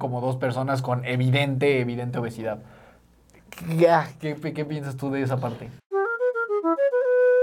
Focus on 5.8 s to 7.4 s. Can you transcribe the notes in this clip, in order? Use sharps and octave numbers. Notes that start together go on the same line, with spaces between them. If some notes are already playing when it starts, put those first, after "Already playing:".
G4
A#4
B4
A#4
G#4
E4
C#5
B4
C#5
B4